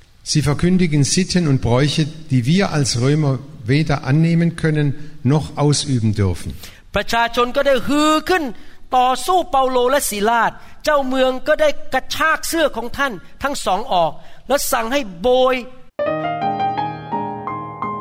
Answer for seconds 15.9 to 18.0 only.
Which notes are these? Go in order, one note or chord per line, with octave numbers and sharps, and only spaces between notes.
D5
D#3 D#5
F5
G#3 D4 G5
G5
D#3 G#5
G#3 D4 A#5
D#3 C6
G#3 C6